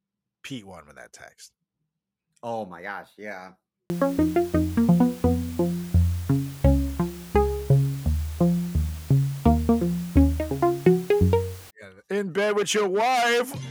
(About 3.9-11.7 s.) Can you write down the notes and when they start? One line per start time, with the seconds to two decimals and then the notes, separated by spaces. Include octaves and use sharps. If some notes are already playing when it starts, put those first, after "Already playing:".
Already playing: F3
4.02 C#4
4.18 F2 D#4
4.36 F4
4.54 F2 D#4
4.77 A#3
4.89 F3
5.00 B3
5.24 F2 B3
5.59 F3
5.94 F2
6.29 C#3
6.64 C#2 C#4
7.00 F3
7.35 C#2 G#4
7.70 C#3
8.06 D#2
8.41 F3
8.75 D#2
9.11 C#3
9.45 D#2 A#3
9.69 A#3
9.81 F3
10.16 D#2 C#4
10.40 D#4
10.51 C#3
10.62 F4
10.86 F3 F#4
11.10 G#4
11.21 F#2
11.33 A#4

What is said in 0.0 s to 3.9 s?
Pete won with that text. Oh my gosh, yeah.